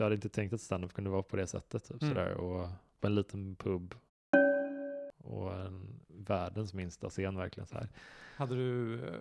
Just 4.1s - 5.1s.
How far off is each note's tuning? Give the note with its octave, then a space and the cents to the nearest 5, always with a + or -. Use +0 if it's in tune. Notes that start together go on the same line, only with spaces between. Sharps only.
C#4 +0 C#5 +40